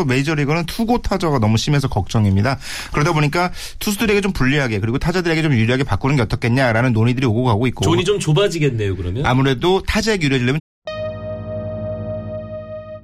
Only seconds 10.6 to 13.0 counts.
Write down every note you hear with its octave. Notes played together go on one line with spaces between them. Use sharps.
A1 G2 D#5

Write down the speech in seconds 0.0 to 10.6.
메이저리그는 투고 타저가 너무 심해서 걱정입니다. 그러다 보니까 투수들에게 좀 불리하게 그리고 타자들에게 좀 유리하게 바꾸는 게 어떻겠냐라는 논의들이 오고 가고 있고 존이 좀 좁아지겠네요, 그러면. 아무래도 타자에게 유리해지려면